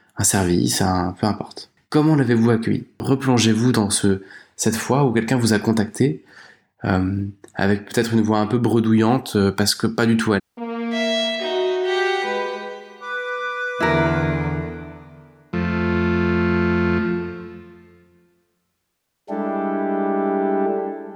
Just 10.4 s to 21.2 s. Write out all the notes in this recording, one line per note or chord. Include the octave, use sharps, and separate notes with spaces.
A#3
E5
D#4 F#4
G4 F#5
G#3 G4 B4
B4 D6
E2 D3 E4 A#4
F2 F3 A3
G3 G#3 D4 E4 G4 A4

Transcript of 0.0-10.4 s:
un service, un, peu importe. Comment l'avez-vous accueilli? Replongez-vous dans ce, cette fois où quelqu'un vous a contacté euh, avec peut-être une voix un peu bredouillante euh, parce que pas du tout à